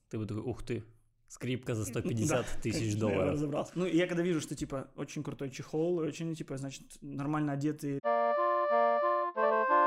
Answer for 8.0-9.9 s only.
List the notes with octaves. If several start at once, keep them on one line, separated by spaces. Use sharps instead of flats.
A#3 D5
F4
A#3
F4
A3 C5
D5
C5
D4 F4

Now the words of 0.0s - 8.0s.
Ты бы такой, ух ты, скрипка за 150 Да, тысяч конечно, я долларов. разобрался. Ну, и я когда вижу, что, типа, очень крутой чехол, очень, типа, значит, нормально одетые